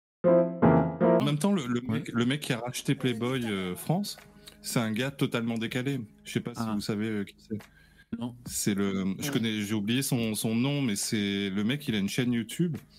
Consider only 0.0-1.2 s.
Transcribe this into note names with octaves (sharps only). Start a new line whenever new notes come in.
F3 C4 E4
F2 C#3 E3 A#3
F3 A#3 E4 A#4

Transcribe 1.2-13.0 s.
en même temps, le, le mec, le mec qui a racheté Playboy euh, France, c'est un gars totalement décalé. Je sais pas si Ah. vous savez euh, qui c'est. Non. C'est le, je connais, j'ai oublié son, son nom, mais c'est le mec. Il a une chaîne YouTube